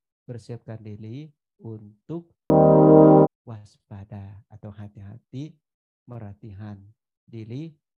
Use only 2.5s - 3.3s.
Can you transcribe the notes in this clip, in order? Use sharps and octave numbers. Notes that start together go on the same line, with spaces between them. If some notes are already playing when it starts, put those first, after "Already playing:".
Already playing: D#2 D#3 G3 C4 D#4
A#4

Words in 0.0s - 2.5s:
persiapkan diri untuk